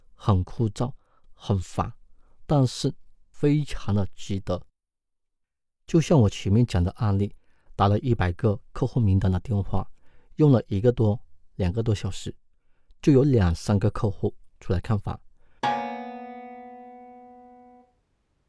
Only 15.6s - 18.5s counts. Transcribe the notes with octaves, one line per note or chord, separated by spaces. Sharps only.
A#3 B3 C#5 G#5 A#5